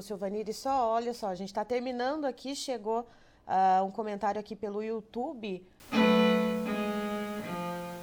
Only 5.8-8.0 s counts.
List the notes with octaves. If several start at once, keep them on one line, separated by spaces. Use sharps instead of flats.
F#3 A3 B4
G#3
F3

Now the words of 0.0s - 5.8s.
Silvanir. E só, olha só, a gente está terminando aqui, chegou uh, um comentário aqui pelo YouTube,